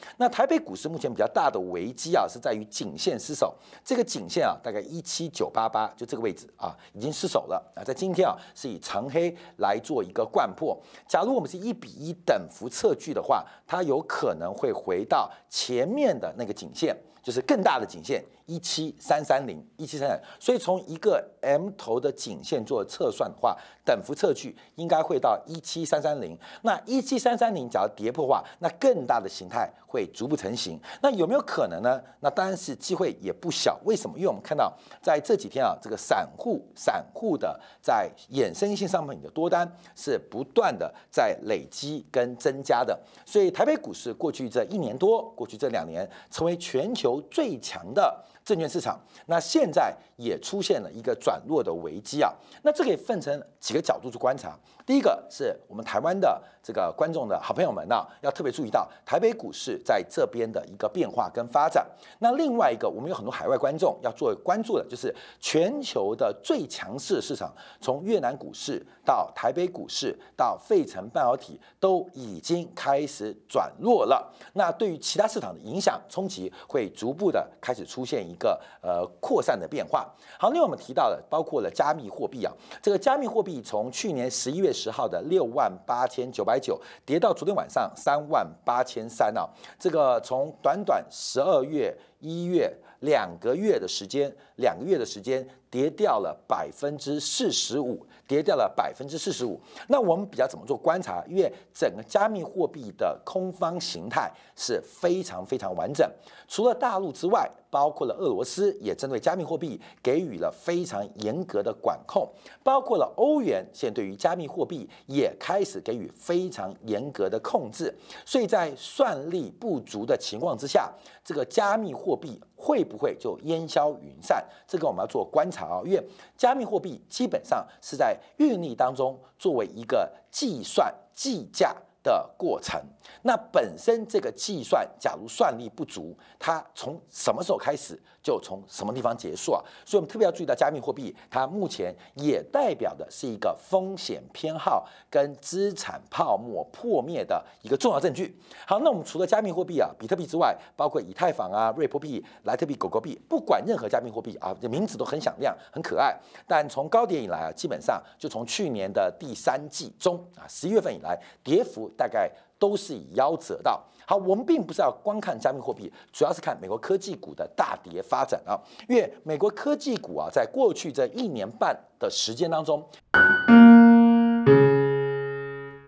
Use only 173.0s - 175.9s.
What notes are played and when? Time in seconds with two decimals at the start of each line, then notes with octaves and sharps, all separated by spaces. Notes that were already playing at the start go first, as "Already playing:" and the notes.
173.14 F#6
173.48 A#3
174.46 C#3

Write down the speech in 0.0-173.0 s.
那台北股市目前比较大的危机啊，是在于颈线失守。这个颈线啊，大概一七九八八，就这个位置啊，已经失守了啊。在今天啊，是以长黑来做一个贯破。假如我们是一比一等幅测距的话，它有可能会回到前面的那个颈线。就是更大的颈线一七三三零一七三三，所以从一个 M 头的颈线做测算的话，等幅测距应该会到一七三三零。那一七三三零假如跌破的话，那更大的形态会逐步成型。那有没有可能呢？那当然是机会也不小。为什么？因为我们看到在这几天啊，这个散户散户的在衍生性商品的多单是不断的在累积跟增加的。所以台北股市过去这一年多，过去这两年成为全球。最强的证券市场，那现在也出现了一个转弱的危机啊。那这可以分成几个角度去观察。第一个是我们台湾的这个观众的好朋友们呢，要特别注意到台北股市在这边的一个变化跟发展。那另外一个，我们有很多海外观众要做关注的，就是全球的最强势市场，从越南股市到台北股市到费城半导体，都已经开始转弱了。那对于其他市场的影响冲击会逐。逐步的开始出现一个呃扩散的变化。好，另外我们提到了包括了加密货币啊，这个加密货币从去年十一月十号的六万八千九百九跌到昨天晚上三万八千三啊，这个从短短十二月一月两个月的时间，两个月的时间。跌掉了百分之四十五，跌掉了百分之四十五。那我们比较怎么做观察？因为整个加密货币的空方形态是非常非常完整，除了大陆之外，包括了俄罗斯也针对加密货币给予了非常严格的管控，包括了欧元现在对于加密货币也开始给予非常严格的控制。所以在算力不足的情况之下，这个加密货币会不会就烟消云散？这个我们要做观察。啊，因为加密货币基本上是在运力当中作为一个计算计价。的过程，那本身这个计算，假如算力不足，它从什么时候开始，就从什么地方结束啊？所以我们特别要注意到，加密货币它目前也代表的是一个风险偏好跟资产泡沫破灭的一个重要证据。好，那我们除了加密货币啊，比特币之外，包括以太坊啊、瑞波币、莱特币、狗狗币，不管任何加密货币啊，这名字都很响亮、很可爱。但从高点以来啊，基本上就从去年的第三季中啊，十一月份以来，跌幅。大概都是以夭折到。好，我们并不是要光看加密货币，主要是看美国科技股的大跌发展啊。因为美国科技股啊，在过去这一年半的时间当中，